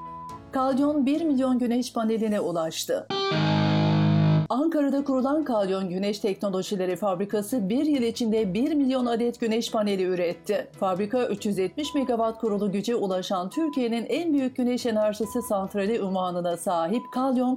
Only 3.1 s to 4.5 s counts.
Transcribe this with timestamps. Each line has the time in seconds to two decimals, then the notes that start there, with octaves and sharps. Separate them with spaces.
3.11 G4
3.31 G#2 D#3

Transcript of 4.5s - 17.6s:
Ankara'da kurulan Kalyon Güneş Teknolojileri Fabrikası bir yıl içinde 1 milyon adet güneş paneli üretti. Fabrika 370 megawatt kurulu güce ulaşan Türkiye'nin en büyük güneş enerjisi santrali unvanına sahip Kalyon